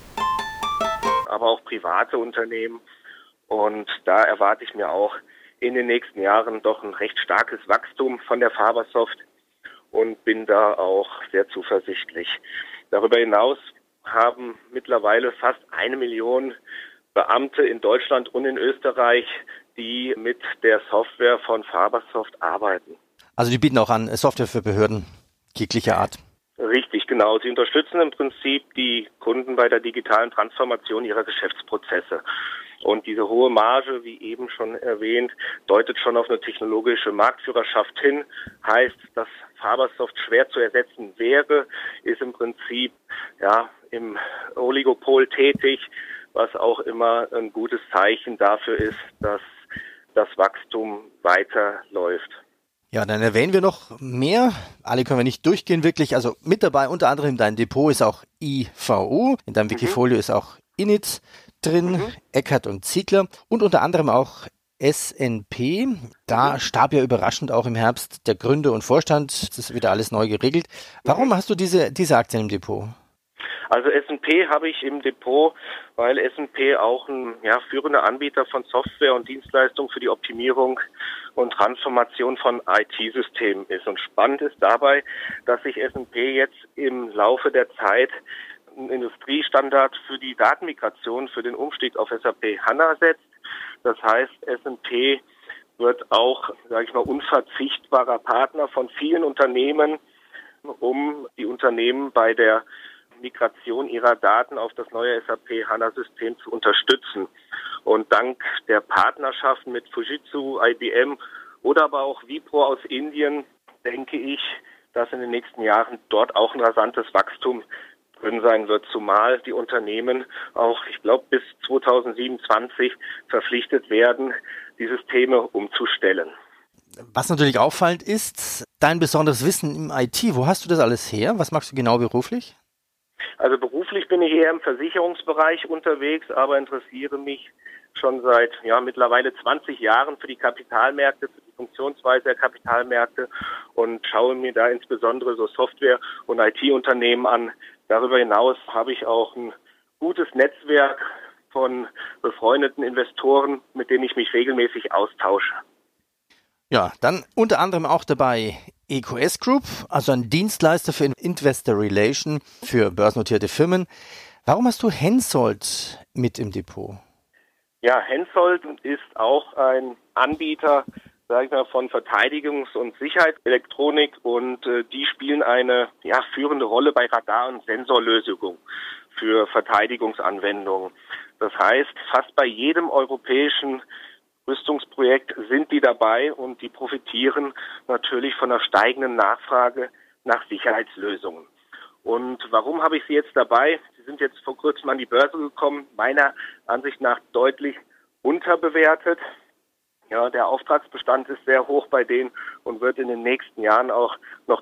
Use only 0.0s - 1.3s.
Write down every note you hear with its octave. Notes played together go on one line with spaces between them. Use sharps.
A5 C6
A5
D6
E5 A5
A#4 C5 C#6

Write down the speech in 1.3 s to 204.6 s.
aber auch private Unternehmen. Und da erwarte ich mir auch in den nächsten Jahren doch ein recht starkes Wachstum von der Fabersoft und bin da auch sehr zuversichtlich. Darüber hinaus haben mittlerweile fast eine Million Beamte in Deutschland und in Österreich, die mit der Software von Fabersoft arbeiten. Also die bieten auch an Software für Behörden jeglicher Art. Richtig, genau. Sie unterstützen im Prinzip die Kunden bei der digitalen Transformation ihrer Geschäftsprozesse. Und diese hohe Marge, wie eben schon erwähnt, deutet schon auf eine technologische Marktführerschaft hin. Heißt, dass Fabersoft schwer zu ersetzen wäre, ist im Prinzip ja im Oligopol tätig, was auch immer ein gutes Zeichen dafür ist, dass das Wachstum weiterläuft. Ja, dann erwähnen wir noch mehr. Alle können wir nicht durchgehen wirklich. Also mit dabei unter anderem in deinem Depot ist auch IVU. In deinem mhm. Wikifolio ist auch Init drin, mhm. Eckert und Ziegler und unter anderem auch SNP. Da starb ja überraschend auch im Herbst der Gründer und Vorstand. Das ist wieder alles neu geregelt. Warum hast du diese, diese Aktien im Depot? Also S&P habe ich im Depot, weil S&P auch ein ja, führender Anbieter von Software und Dienstleistungen für die Optimierung und Transformation von IT-Systemen ist. Und spannend ist dabei, dass sich S&P jetzt im Laufe der Zeit einen Industriestandard für die Datenmigration, für den Umstieg auf SAP HANA setzt. Das heißt, S&P wird auch, sage ich mal, unverzichtbarer Partner von vielen Unternehmen, um die Unternehmen bei der Migration ihrer Daten auf das neue SAP HANA-System zu unterstützen. Und dank der Partnerschaften mit Fujitsu, IBM oder aber auch Wipro aus Indien denke ich, dass in den nächsten Jahren dort auch ein rasantes Wachstum drin sein wird, zumal die Unternehmen auch, ich glaube, bis 2027 verpflichtet werden, die Systeme umzustellen. Was natürlich auffallend ist, dein besonderes Wissen im IT. Wo hast du das alles her? Was machst du genau beruflich? Also beruflich bin ich eher im Versicherungsbereich unterwegs, aber interessiere mich schon seit ja mittlerweile 20 Jahren für die Kapitalmärkte, für die Funktionsweise der Kapitalmärkte und schaue mir da insbesondere so Software- und IT-Unternehmen an. Darüber hinaus habe ich auch ein gutes Netzwerk von befreundeten Investoren, mit denen ich mich regelmäßig austausche. Ja, dann unter anderem auch dabei EQS Group, also ein Dienstleister für Investor Relation für börsennotierte Firmen. Warum hast du Hensoldt mit im Depot? Ja, Hensoldt ist auch ein Anbieter, sage ich mal, von Verteidigungs- und Sicherheitselektronik und äh, die spielen eine ja, führende Rolle bei Radar- und Sensorlösungen für Verteidigungsanwendungen. Das heißt, fast bei jedem europäischen Rüstungsprojekt sind die dabei und die profitieren natürlich von der steigenden Nachfrage nach Sicherheitslösungen. Und warum habe ich sie jetzt dabei? Sie sind jetzt vor kurzem an die Börse gekommen, meiner Ansicht nach deutlich unterbewertet. Ja, der Auftragsbestand ist sehr hoch bei denen und wird in den nächsten Jahren auch noch